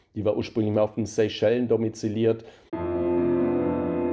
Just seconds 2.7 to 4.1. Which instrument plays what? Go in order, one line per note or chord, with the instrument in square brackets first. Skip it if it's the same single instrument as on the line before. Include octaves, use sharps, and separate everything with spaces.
[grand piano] F2 [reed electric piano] E4
[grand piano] F3 [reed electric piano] C4
[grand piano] C3 [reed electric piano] D4
[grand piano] B3 [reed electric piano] D4
[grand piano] F2
F3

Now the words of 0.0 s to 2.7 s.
die war ursprünglich mal auf den Seychellen domiziliert,